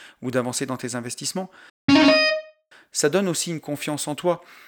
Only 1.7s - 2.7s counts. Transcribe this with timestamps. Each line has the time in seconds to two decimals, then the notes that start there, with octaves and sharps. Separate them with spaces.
1.89 C#4
1.95 D#4
2.02 C#4
2.08 D#5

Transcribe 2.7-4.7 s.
ça donne aussi une confiance en toi.